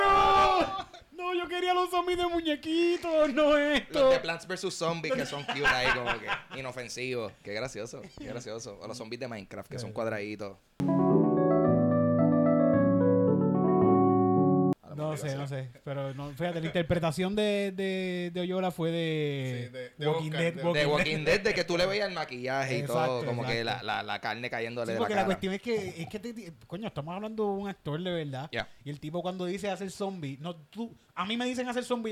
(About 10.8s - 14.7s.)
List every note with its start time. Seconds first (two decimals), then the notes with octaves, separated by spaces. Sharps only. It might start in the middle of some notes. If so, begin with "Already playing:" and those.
Already playing: D3 F#3 C#4
10.88 E4
10.99 F#4
11.10 E3 A3 D4 G4
11.24 F#4
11.37 C#5
11.51 E5
11.64 A2 E3 B3 D5
11.91 D5
12.19 E3 B3 D4 E5
12.32 D5
12.46 E5
12.60 C#5
12.73 A2 F#3 C#4 C#5
13.01 B4
13.28 D3 F#3 B3 D4 A4
13.41 A4
13.55 F#4
13.64 E4
13.68 F#4
13.82 A2 G3 C#4 F#4
14.36 D3 F#3 C#4